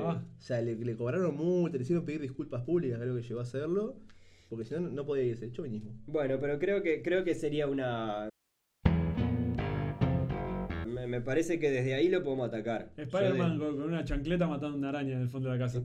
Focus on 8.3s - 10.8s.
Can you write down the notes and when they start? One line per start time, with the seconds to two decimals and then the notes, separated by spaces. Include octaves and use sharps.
8.85 B1 E2 E3 G#3
9.17 F2 A#2 B3
9.58 G1 G2 A#2
10.01 G1 E2 C3 F3
10.29 F#1
10.69 E2